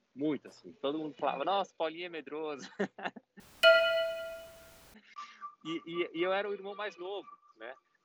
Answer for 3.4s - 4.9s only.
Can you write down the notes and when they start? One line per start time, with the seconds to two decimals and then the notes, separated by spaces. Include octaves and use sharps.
3.63 E5 F6 D#7 F#7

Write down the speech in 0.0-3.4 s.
Muito, assim. Todo mundo falava, nossa, Paulinho é medroso.